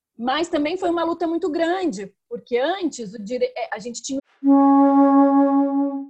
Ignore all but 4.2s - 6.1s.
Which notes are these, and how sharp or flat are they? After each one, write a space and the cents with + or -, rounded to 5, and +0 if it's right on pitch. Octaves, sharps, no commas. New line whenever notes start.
C#4 +0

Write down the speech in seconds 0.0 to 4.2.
Mas também foi uma luta muito grande, porque antes dire... a gente tinha